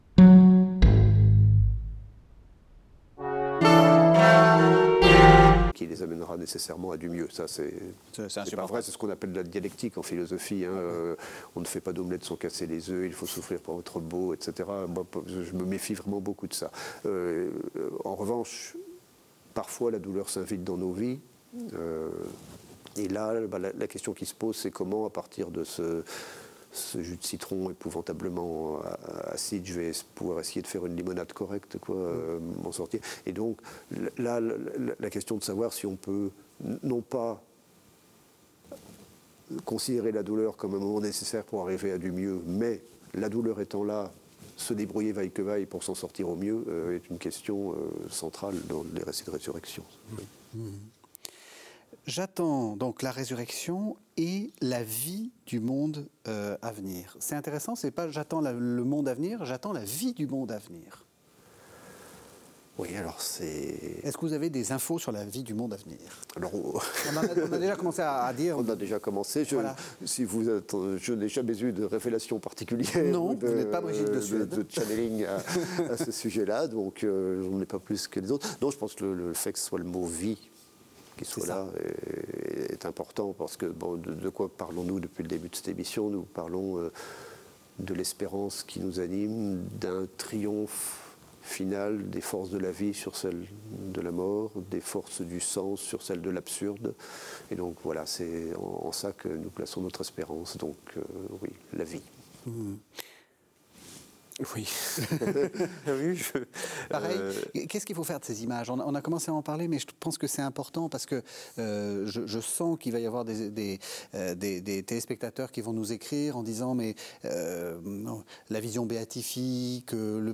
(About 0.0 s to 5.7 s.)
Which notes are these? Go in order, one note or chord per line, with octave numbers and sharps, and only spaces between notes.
F#3
G#1
C#3 F#4
C#3 E3 D4 E4 A4
F#3 A3 C5 E5 F5
F#4 A#4
G1 D#2 G#2 F3 G4